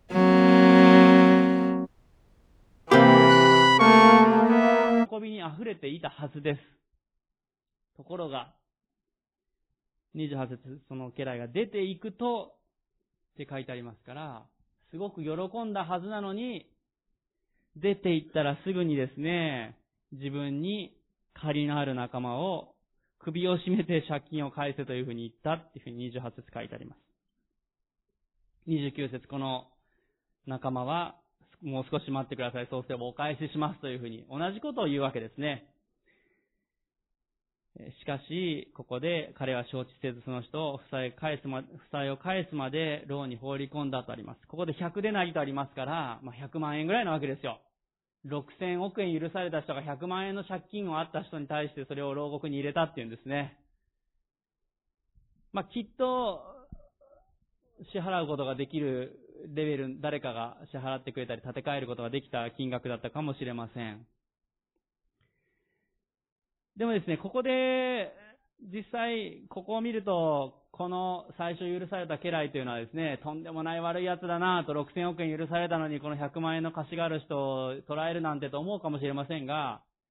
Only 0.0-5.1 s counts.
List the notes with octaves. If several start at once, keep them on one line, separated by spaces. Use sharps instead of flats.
F#3 A#3 C4
C3 E3 A#3 G4 B5
F#6
A3 A#3 C#6
B3 E5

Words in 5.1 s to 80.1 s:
びに溢れていたはずです。ところが、28節その家来が出ていくと、って書いてありますから、すごく喜んだはずなのに、出て行ったらすぐにですね、自分に借りのある仲間を 首を絞めて借金を返せというふうに言ったっていうふうに28節書いてあります。29節この 仲間は、もう少し待ってください。そうすればお返ししますというふうに同じことを言うわけですね。しかし、ここで彼は承知せずその人を負債返すま、負債を返すまで牢に放り込んだとあります。ここで100でなりとありますから、まあ、100万円ぐらいなわけですよ。6000億円許された人が100万円の借金をあった人に対してそれを牢獄に入れたっていうんですね。まあ、きっと、支払うことができるレベル、誰かが支払ってくれたり立て替えることができた金額だったかもしれません。でもですね、ここで、実際、ここを見ると、この最初許された家来というのはですね、とんでもない悪い奴だなぁと6000億円許されたのにこの100万円の貸しがある人を捉えるなんてと思うかもしれませんが、